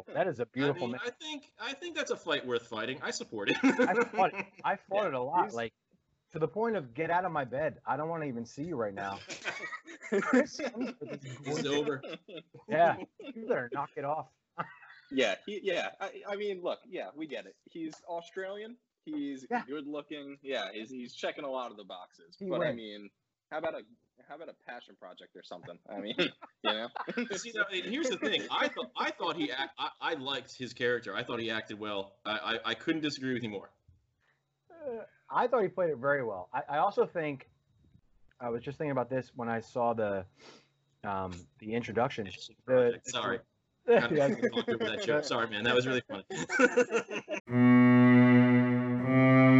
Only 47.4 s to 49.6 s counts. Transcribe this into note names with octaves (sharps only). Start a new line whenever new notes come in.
B2
C3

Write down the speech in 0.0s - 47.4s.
That is a beautiful I, mean, man. I think I think that's a fight worth fighting. I support it. I fought it. I fought it a lot. he's- Like to the point of get out of my bed. I don't want to even see you right now. Chris Hemsworth is it's over. Yeah, you better knock it off. Yeah, he, yeah. I, I mean, look, yeah, we get it. He's Australian. He's Yeah. good looking. Yeah, he's, he's checking a lot of the boxes. He but I mean, how about a how about a passion project or something? I mean, you know. See, now, and here's the thing. I thought I thought he act, I, I liked his character. I thought he acted well. I, I, I couldn't disagree with you more. Uh, I thought he played it very well. I, I also think I was just thinking about this when I saw the um, the introduction. The- Sorry. Yeah, I'm not gonna talk over that. Sorry, man. That was really funny.